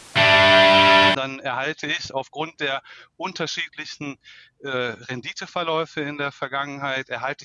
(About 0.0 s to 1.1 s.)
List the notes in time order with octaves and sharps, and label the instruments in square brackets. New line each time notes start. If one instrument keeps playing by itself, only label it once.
[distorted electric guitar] G3 D4 [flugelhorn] E5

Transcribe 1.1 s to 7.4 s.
dann erhalte ich aufgrund der unterschiedlichen äh, Renditeverläufe in der Vergangenheit erhalte